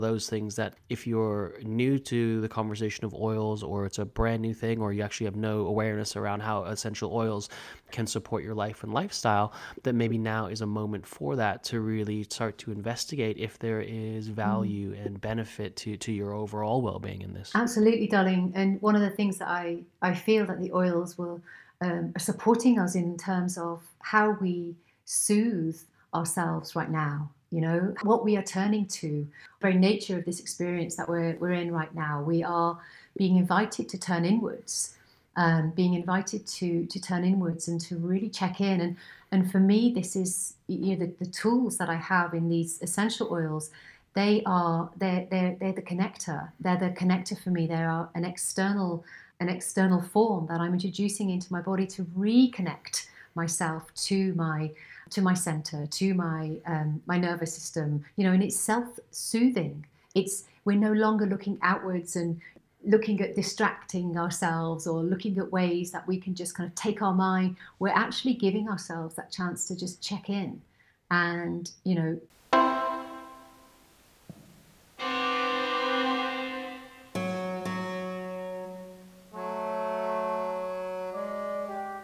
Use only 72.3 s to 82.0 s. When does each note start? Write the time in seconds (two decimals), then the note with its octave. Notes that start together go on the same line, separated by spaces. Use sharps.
72.53 C4 E4 C5
75.00 C4 B4 C5 F#5 C6 D6
77.15 F#3
77.65 F#3
79.34 F#3 A3
81.14 G#3 D5
81.68 G4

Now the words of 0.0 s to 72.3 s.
those things that if you're new to the conversation of oils or it's a brand new thing or you actually have no awareness around how essential oils can support your life and lifestyle, that maybe now is a moment for that to really start to investigate if there is mm. value mm. and benefit to, to your overall well being in this. Absolutely, darling. And one of the things that I, I feel that the oils will um, are supporting us in terms of how we soothe ourselves right now you know what we are turning to very nature of this experience that we're, we're in right now we are being invited to turn inwards um, being invited to to turn inwards and to really check in. And and for me, this is you know the, the tools that I have in these essential oils. they are they're, they're, they're the connector. They're the connector for me. They are an external an external form that I'm introducing into my body to reconnect myself to my to my center, to my um, my nervous system. You know, and it's self-soothing. It's we're no longer looking outwards and looking at distracting ourselves or looking at ways that we can just kind of take our mind. We're actually giving ourselves that chance to just check in and you know